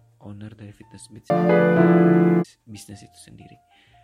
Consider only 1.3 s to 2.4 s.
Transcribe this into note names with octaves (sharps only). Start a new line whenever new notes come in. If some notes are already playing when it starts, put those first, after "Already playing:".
Already playing: D3 F3 A3 D5 F5
G#4 B4
D3 F3 A3 E4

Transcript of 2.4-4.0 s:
bisnis itu sendiri.